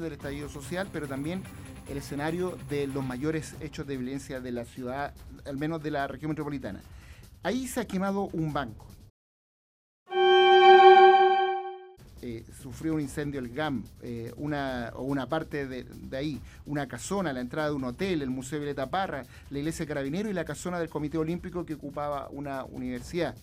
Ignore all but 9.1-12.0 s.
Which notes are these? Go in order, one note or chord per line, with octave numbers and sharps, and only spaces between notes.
F#4 G5